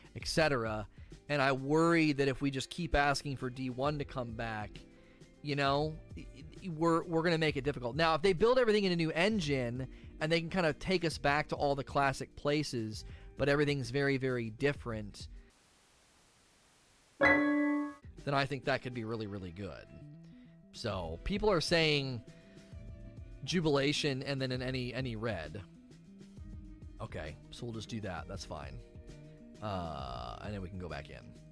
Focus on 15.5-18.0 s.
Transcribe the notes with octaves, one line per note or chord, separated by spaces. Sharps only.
D4 C#5 G#6 B6